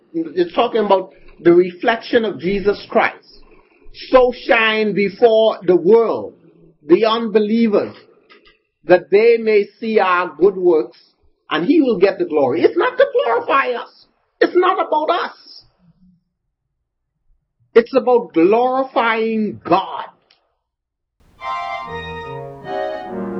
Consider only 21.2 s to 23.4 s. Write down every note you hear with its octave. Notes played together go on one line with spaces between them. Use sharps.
E5 F5 G5 A#5 C6 D6
E2 A#4 D#6 A#6
C#3
C#4 E4 G4 D#5 F#5 G#5
F#2 A#2 G3